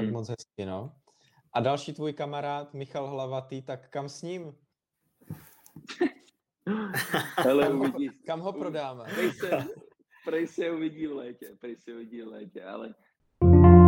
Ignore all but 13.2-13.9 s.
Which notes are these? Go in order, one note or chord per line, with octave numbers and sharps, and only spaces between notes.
F2 C#3 F3 F4
D4
F4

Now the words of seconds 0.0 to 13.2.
fakt moc hezky, no. A další tvůj kamarád Michal Hlavatý, tak kam s ním? Hele, uvidí. Kam ho prodáme? Prej se, prej se uvidí v létě, prej se uvidí v létě, ale